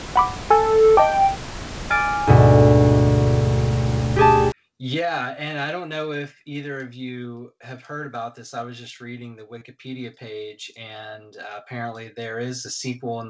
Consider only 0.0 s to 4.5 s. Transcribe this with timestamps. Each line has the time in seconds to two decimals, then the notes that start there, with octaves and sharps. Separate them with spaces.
0.16 F#5 B5 D6
0.50 A4 G#5 E6
0.97 D#5 G5 A5 D6
1.90 G#5 D6 F6 A6 D7
2.27 D2 G#2 B2
4.16 G4 G#4 A5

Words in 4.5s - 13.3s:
Yeah, and I don't know if either of you have heard about this. I was just reading the Wikipedia page, and uh, apparently there is a sequel in